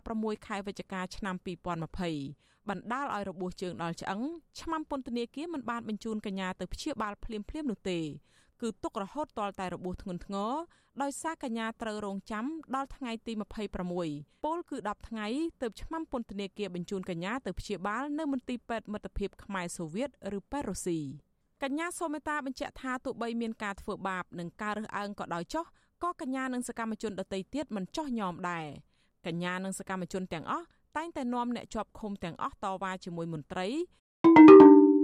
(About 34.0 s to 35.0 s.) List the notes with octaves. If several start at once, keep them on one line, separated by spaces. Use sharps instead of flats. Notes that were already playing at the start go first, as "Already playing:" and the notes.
E4
D#4
G4
D4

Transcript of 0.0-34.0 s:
16ខែវិច្ឆិកាឆ្នាំ 2020បណ្ដាលឲ្យរបួសជើងដល់ឆ្អឹង ឆ្មាំពន្ធនាគារមិនបានបញ្ជូនកញ្ញាទៅព្យាបាលភ្លាមៗនោះទេគឺទុករហូតទាល់តែរបួសធ្ងន់ធ្ងរដោយសារកញ្ញាត្រូវរងចាំដល់ថ្ងៃទី 26ពលគឺ10ថ្ងៃ ទើបឆ្មាំពន្ធនាគារបញ្ជូនកញ្ញាទៅព្យាបាលនៅមន្ទីរពេទ្យមិត្តភាពខ្មែរសូវៀតឬប៉េរុស៊ីកញ្ញាសូមេតាបញ្ជាក់ថាទោះបីមានការធ្វើបាបនិងការរើសអើងក៏ដោយចុះក៏កញ្ញានិងសកម្មជនដទៃទៀតមិនចោះញោមដែរកញ្ញានិងសកម្មជនទាំងអស់តែងតែនាំអ្នកជាប់ឃុំទាំងអស់តវ៉ាជាមួយមន្ត្រី